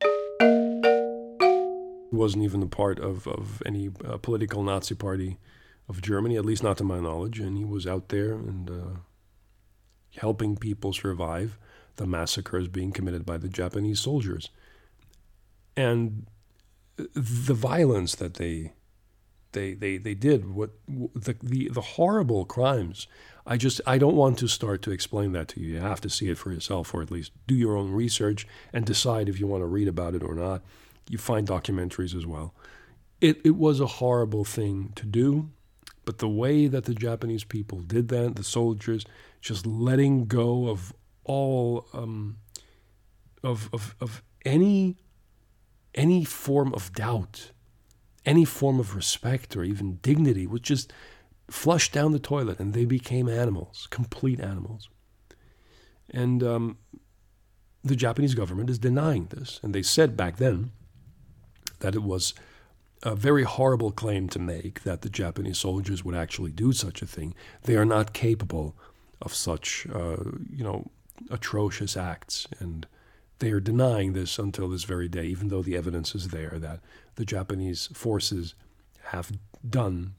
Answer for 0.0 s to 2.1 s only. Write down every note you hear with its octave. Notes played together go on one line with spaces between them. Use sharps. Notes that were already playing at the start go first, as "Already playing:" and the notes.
G#4 D5
A#3 A#4 D#5 E5
A#4 D5 F#5
F#4 F5 F#5